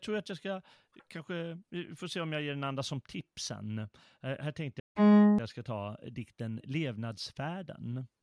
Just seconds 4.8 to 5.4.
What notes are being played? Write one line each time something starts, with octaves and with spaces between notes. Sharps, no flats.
G#3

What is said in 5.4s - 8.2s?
jag ska ta dikten Levnadsfärden.